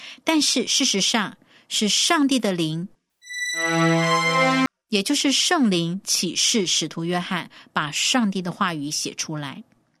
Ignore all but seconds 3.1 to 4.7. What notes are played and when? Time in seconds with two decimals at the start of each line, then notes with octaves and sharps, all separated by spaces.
3.21 B6
3.53 E3
3.92 C6
4.24 C4